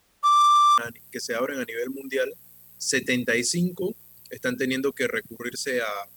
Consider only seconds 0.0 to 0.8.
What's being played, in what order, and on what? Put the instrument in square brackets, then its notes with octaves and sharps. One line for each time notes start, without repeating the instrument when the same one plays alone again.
[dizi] D6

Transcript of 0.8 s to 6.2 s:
que se abren a nivel mundial, 75 están teniendo que recurrirse a